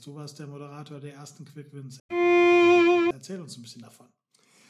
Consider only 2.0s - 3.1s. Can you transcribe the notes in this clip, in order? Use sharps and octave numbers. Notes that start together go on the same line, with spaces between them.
F4